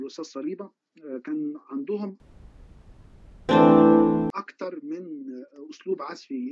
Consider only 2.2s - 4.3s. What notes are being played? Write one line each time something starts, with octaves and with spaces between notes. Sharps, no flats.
E3 A3 C4 D4 C5